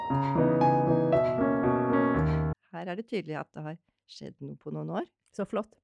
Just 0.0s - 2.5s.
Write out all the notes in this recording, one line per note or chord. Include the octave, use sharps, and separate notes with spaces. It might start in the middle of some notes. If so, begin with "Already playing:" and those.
Already playing: A#5
C#3
E3 B3 D#4
C#3 G#5
E3 B3 D#4
B2 E5
A#3 C#4
B2
A#3 C#4
D#2